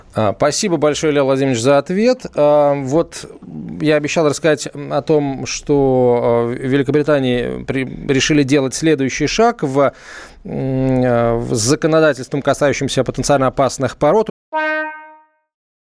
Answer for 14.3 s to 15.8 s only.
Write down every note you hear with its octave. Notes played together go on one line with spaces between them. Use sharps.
D#4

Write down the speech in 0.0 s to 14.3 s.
А, спасибо большое, Илья Владимирович, за ответ. А, вот я обещал рассказать о том, что в Великобритании решили делать следующий шаг в с законодательством, касающимся потенциально опасных пород.